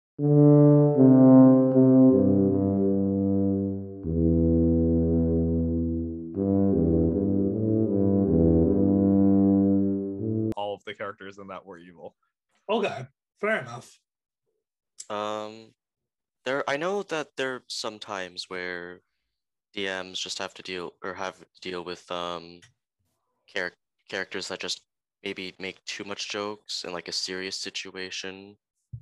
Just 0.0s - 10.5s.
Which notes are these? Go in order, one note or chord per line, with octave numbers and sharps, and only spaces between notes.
D3
C3
C3
G2
G2
E2
G2
E2
G2
A2
G2
E2
G2
A2